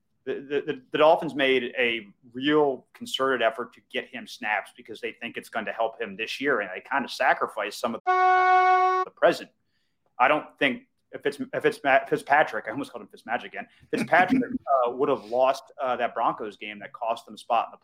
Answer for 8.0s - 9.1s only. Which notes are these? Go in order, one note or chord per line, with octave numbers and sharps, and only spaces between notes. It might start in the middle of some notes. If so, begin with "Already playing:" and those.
F#4 F#5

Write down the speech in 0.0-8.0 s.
the, the, the, Dolphins made a real concerted effort to get him snaps because they think it's going to help him this year, and they kind of sacrificed some of